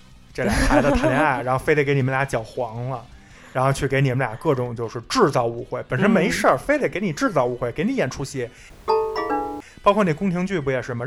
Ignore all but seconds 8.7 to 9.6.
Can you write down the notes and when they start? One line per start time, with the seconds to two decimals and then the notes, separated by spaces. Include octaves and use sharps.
8.88 G4 A4 D#5 A5 A#5
9.16 E4 G#4 D#5 F5 B5
9.30 D4 B4